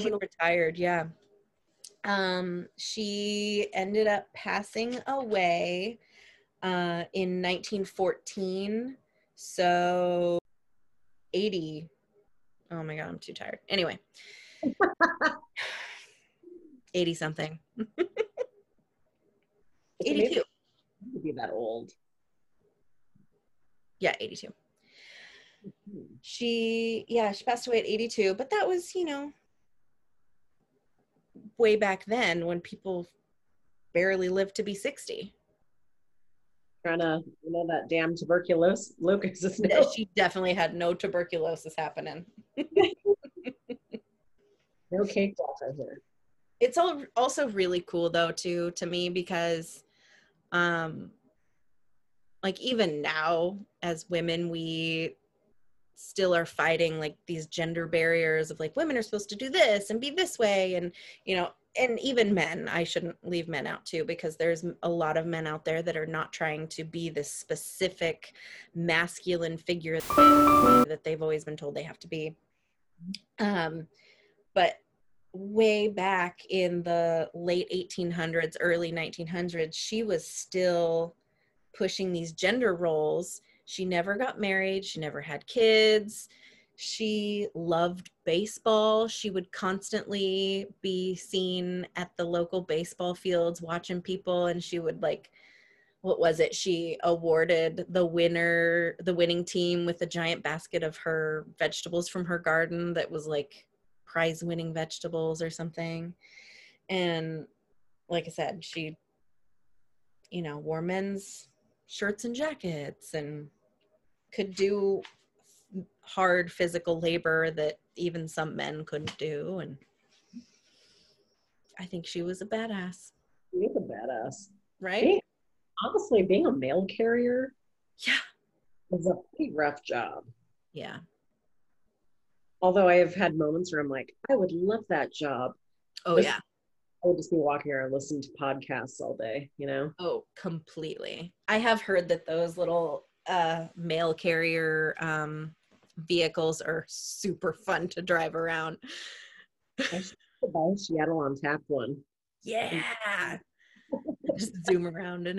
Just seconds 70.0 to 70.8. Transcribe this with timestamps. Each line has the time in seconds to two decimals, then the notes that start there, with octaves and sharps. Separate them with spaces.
70.10 D6
70.18 D4 E6
70.36 E6
70.47 D6
70.63 B3 E6